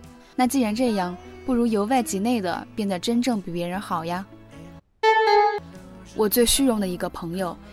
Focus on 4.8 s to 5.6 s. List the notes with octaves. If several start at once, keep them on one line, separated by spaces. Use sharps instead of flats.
A4
G#4